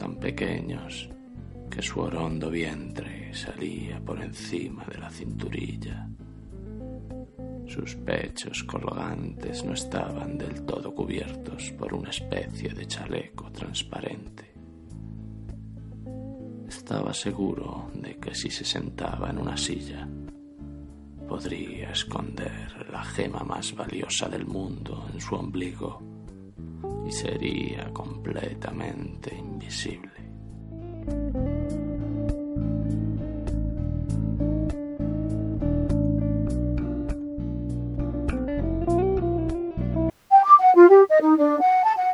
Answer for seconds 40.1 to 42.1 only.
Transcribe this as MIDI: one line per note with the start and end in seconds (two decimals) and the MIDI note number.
40.30 40.41 79
40.44 40.53 86
40.58 40.72 78
40.73 40.86 65
40.88 41.01 67
41.09 41.19 75
41.21 41.36 63
41.37 41.57 62
41.60 41.83 78
41.83 41.92 81
41.97 42.09 78